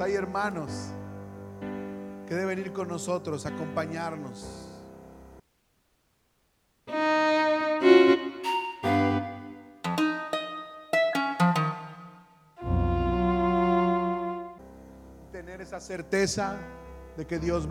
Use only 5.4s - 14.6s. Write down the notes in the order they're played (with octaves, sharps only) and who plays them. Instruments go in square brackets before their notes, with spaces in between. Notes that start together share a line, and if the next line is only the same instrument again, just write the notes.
[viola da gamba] D#4
C#4 F4 F#4
[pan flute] A#5
[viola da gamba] G2 B4 [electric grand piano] B3 G4 [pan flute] F5
[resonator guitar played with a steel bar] F2
D#4
D#5
E5
C#4
F3
D#3
[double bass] B1 F2 [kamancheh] F4
[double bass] F#3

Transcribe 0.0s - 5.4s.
hay hermanos que deben ir con nosotros, acompañarnos,